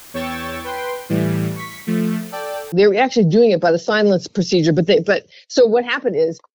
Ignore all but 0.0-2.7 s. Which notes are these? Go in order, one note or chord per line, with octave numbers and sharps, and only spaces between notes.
E2 C#5 G5 C#6 E6 A6
B4 G5 C6
A2 E3 G3
C#6 B6
F3 A3
A4 D5 G5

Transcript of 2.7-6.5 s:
They were actually doing it by the silence procedure. But they but so what happened is